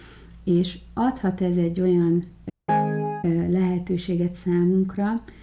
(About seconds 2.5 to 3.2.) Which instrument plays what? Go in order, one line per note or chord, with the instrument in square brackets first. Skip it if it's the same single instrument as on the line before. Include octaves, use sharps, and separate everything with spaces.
[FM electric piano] D#3 G#3 C4 D#4 G#4 G#5